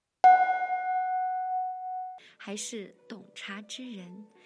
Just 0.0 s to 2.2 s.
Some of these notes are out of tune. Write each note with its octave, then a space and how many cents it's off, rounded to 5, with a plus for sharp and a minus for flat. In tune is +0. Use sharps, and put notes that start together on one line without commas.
F#5 +0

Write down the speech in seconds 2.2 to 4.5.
还是懂茶之人，